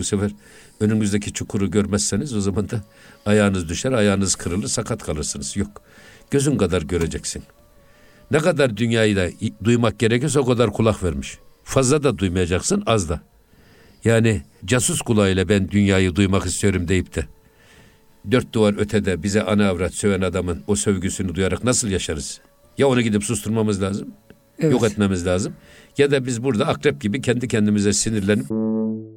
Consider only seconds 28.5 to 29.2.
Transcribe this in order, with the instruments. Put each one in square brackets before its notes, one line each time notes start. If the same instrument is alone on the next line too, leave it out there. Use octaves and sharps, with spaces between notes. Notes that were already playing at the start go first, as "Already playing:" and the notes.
Already playing: [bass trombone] A2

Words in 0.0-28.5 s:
sefer önünüzdeki çukuru görmezseniz o zaman da ayağınız düşer, ayağınız kırılır, sakat kalırsınız. Yok. Gözün kadar göreceksin. Ne kadar dünyayı da duymak gerekiyorsa o kadar kulak vermiş. Fazla da duymayacaksın, az da. Yani casus kulağıyla ben dünyayı duymak istiyorum deyip de dört duvar ötede bize ana avrat söven adamın o sövgüsünü duyarak nasıl yaşarız? Ya onu gidip susturmamız lazım, Evet. yok etmemiz lazım. Ya da biz burada akrep gibi kendi kendimize sinirlenip